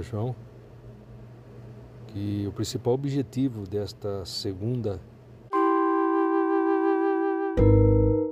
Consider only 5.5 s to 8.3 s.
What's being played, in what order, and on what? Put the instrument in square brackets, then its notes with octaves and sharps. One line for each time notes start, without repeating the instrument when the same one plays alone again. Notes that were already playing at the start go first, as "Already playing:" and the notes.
[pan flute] E4 [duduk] G4 [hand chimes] C6
[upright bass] G#1 [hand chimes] D#4 A#4 B4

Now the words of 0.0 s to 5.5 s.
João que o principal objetivo desta segunda